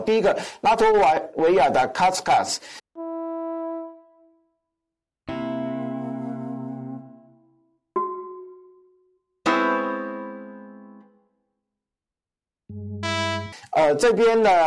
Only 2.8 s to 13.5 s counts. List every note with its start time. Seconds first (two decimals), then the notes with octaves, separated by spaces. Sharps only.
2.98 E4
5.29 C3 A#3 E4
7.96 F#4
9.46 G#3 B3 C4 E4 C#5
12.69 G2 G#3
13.03 E4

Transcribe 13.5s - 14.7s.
呃，这边呢，